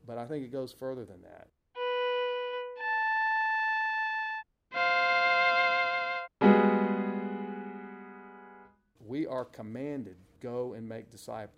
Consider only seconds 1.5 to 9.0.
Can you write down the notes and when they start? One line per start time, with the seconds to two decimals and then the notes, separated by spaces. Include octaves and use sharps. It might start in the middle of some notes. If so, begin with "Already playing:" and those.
1.77 B4
2.79 A5
4.74 C5 F5
6.41 G3 G#3 B3 F#4 G#4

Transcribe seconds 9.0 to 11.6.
We are commanded go and make disciples.